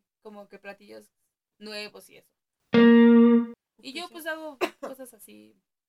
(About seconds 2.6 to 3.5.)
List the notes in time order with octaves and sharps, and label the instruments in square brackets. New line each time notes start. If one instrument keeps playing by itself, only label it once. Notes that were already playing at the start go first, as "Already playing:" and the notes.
[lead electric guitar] A#3